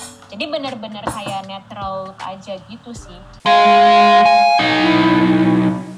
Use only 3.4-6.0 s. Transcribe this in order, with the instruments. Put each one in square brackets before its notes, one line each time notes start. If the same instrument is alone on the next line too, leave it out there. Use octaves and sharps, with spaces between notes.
[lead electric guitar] G#3 G#4 [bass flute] F5
[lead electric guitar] G#5
B1 D#4
[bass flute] E4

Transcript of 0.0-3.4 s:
Jadi benar-benar kayak natural aja gitu sih.